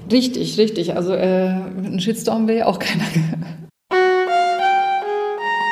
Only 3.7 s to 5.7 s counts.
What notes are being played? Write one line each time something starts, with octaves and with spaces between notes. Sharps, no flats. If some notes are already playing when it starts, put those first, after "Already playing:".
F#4
F5
G5
G#4
A#5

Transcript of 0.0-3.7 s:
Richtig, richtig. Also äh, einen Shitstorm will ja auch keiner